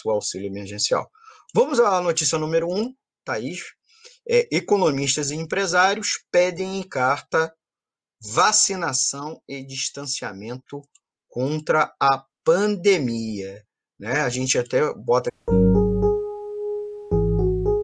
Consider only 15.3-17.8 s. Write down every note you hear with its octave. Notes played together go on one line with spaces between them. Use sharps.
G#1 G#2 F#3 C#4 A#4
G#4
G#4
G#1 G#2 E3 G#4
F#4
G#4